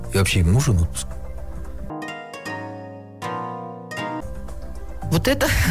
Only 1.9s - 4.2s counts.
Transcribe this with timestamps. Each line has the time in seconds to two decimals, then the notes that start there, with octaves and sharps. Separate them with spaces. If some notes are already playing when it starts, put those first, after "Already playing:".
Already playing: D#3 G#3 B3 F4
2.02 D#5
2.08 F5
2.33 C#5
2.45 G#2 F#3 C#4 D#5
3.22 A#2 F3 B3 F4
3.91 D#5
3.97 B2 G#3 D#4 F5